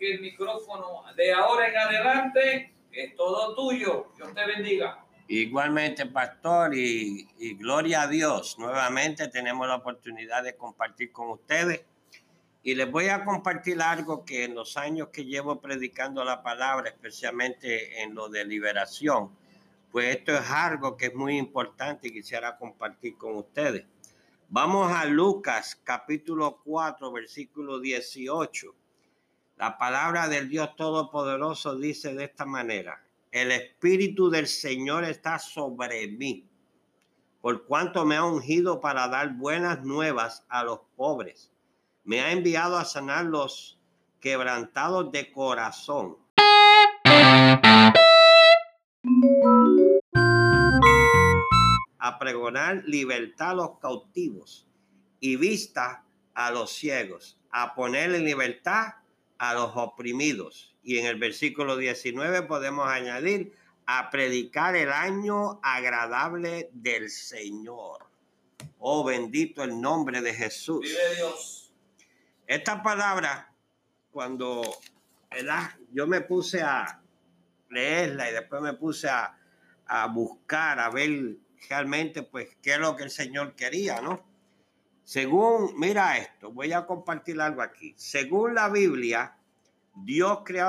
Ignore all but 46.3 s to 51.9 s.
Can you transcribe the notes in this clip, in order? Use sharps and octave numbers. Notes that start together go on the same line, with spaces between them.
G#4
C3 D4
C3
A2
E5
B3 C4
C#5
A#3 B4 B5 E6
D4 F#4
G4 C#5
A#2 D4 F4 G6
C#2 B2 C#4
C4
A#4 C6 B6 C#7
F2 C3
A#1 E6